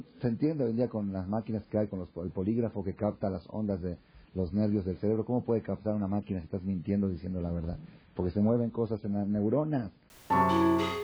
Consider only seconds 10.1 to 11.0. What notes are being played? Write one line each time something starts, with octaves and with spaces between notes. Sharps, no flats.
F#2 C3 A5 C#6
E4
G#4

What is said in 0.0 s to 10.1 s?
se entiende hoy en día con las máquinas que hay, con los, el polígrafo que capta las ondas de los nervios del cerebro. ¿Cómo puede captar una máquina si estás mintiendo diciendo la verdad? Porque se mueven cosas en las neuronas.